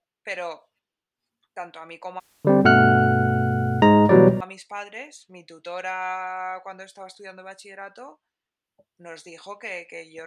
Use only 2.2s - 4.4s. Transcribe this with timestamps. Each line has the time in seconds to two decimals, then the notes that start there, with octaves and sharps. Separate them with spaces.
2.45 D3 G3 C4
2.64 G2 B2 A3 F#5 F6 F#6
3.82 G#2 G#3 A#5
4.09 B2 E3 F#3 G3 D5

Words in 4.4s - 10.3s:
a mis padres, mi tutora cuando estaba estudiando bachillerato nos dijo que, que yo